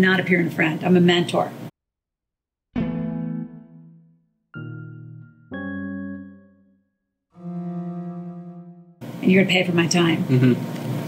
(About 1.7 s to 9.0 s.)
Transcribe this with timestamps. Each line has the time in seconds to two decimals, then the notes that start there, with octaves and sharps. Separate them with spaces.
2.76 E3 A3 B3
4.54 A#2 D#3 F6
5.51 F#2 G3 C4 C#4 C#5 G#6
7.34 E3 F3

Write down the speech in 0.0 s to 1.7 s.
not a peer and a friend. I'm a mentor,